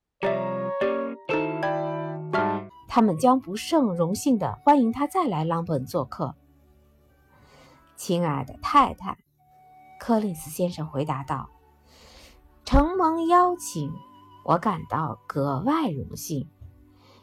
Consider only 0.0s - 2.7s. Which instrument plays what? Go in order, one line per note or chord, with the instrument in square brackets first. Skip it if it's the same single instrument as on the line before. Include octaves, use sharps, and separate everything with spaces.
[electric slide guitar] C3 F3 G3 [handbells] G4 D5 E5 [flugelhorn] C#5 [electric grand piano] A#5
[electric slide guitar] A#3 C#4 [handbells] G4 D5
[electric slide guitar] D#3 F#4 A5 [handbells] D#4 A4 C5 [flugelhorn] E4
[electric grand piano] D5 G5 B5 [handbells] G#6
[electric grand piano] G#2 G3 [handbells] F#4 E5 F6 [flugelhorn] A5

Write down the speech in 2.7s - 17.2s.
他们将不胜荣幸地欢迎他再来朗本做客。”亲爱的太太，柯林斯先生回答道：“承蒙邀请。”我感到格外荣幸，